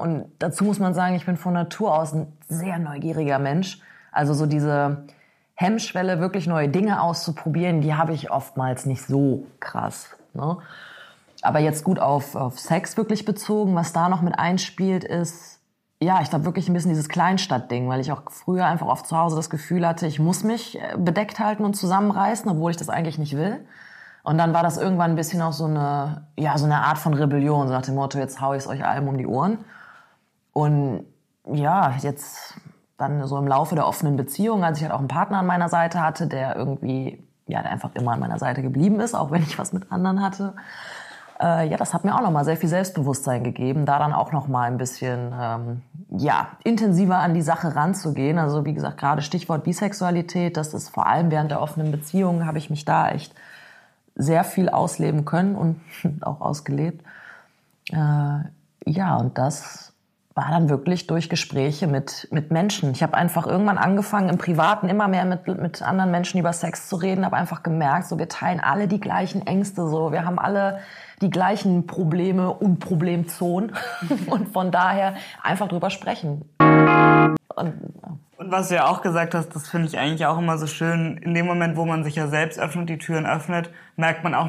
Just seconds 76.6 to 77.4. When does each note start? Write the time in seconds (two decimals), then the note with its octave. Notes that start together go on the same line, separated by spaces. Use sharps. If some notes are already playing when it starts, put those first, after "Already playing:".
Already playing: D#3 A#3 C#4 F#4
76.87 F4 G#4